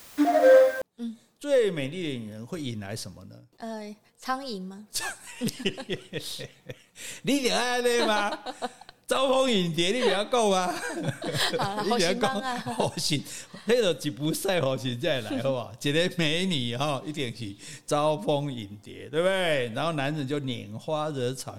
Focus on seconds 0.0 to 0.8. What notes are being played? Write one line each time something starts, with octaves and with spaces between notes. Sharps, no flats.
D4
F5
D#5
C5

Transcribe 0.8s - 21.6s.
嗯，最美丽的女人会引来什么呢？呃，苍蝇吗？你厉害对吗？招蜂引蝶，你比较够吗？你比较够啊！好心，那个吉普赛好心再来 好不好？一个美女哈，一点起招蜂引蝶，对不对？然后男人就拈花惹草。